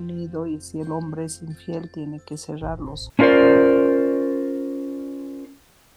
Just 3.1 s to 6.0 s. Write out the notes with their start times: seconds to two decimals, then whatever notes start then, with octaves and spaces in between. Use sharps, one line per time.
3.19 C#4 D4 F4 A#4 C5 D5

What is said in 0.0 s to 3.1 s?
unido y si el hombre es infiel tiene que cerrar los